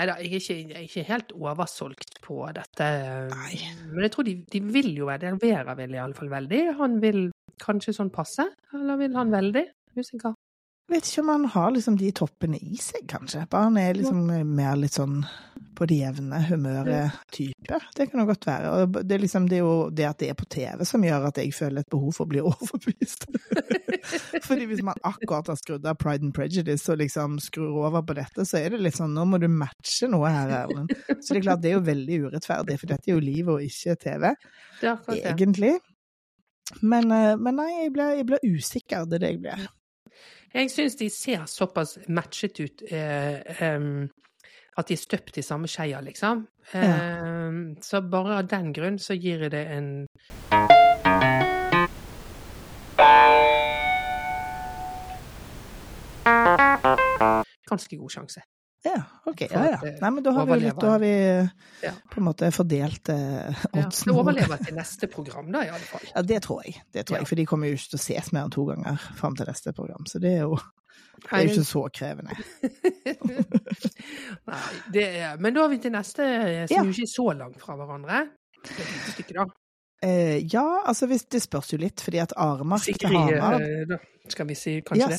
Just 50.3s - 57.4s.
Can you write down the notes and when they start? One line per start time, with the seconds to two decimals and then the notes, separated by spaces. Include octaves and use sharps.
50.51 G#2
50.70 F5
51.05 F#2
51.21 C3
51.41 F#4
51.72 F3
53.00 F#5 A5
56.26 A#3
56.45 F3
56.59 C#4
56.84 C3
56.98 C5
57.21 A2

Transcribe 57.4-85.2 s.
ganske god sjanse. Ja, ok. Ja, ja. Nei, men da har vi, litt, da har vi Ja. på en måte fordelt eh, Ja, oddsen. det overlever til neste program, da, i alle fall. Ja, det tror jeg. Det tror Ja. jeg, For de kommer jo ikke til å ses mer enn to ganger fram til neste program. Så det er jo, det er jo ikke så krevende. Nei, det er Men da er vi til neste, eh, som Ja. jo ikke er så langt fra hverandre. Det er et lite stykke, da. Eh, ja, altså hvis, det spørs jo litt, fordi at Aremark til Hamar eh, da skal vi si kanskje Ja, det.